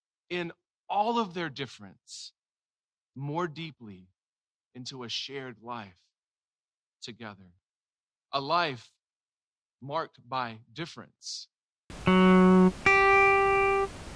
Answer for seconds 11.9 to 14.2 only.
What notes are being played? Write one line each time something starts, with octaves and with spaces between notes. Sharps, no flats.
F#3
G4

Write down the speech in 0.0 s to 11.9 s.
in all of their difference more deeply into a shared life together. A life marked by difference